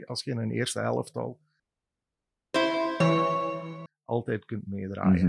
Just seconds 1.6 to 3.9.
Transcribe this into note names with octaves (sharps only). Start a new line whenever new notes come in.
E4 C5
E3 C#5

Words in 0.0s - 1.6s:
Als je in een eerste helftal